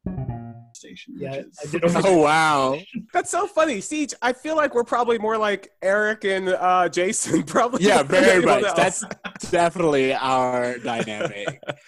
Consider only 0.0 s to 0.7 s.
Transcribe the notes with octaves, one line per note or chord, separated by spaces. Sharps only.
F#3
C3
A#2